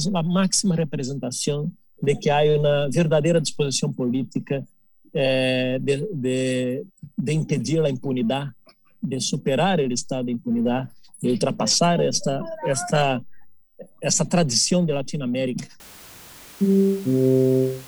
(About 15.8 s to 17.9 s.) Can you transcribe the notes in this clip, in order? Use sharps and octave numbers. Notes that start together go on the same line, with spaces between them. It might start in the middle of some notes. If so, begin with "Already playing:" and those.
G3
C3